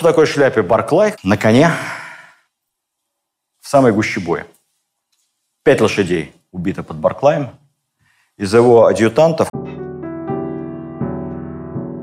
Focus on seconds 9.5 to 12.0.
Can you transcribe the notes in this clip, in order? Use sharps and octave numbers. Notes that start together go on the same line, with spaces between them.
E2 D3 F#3 G4
F#4
E4
E2 D3 F#3 G4
E2 D3 F#3
E2 D3 F#3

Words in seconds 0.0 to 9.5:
такой шляпе Барклай на коне в самой гуще боя. Пять лошадей убито под Барклаем. Из его адъютантов,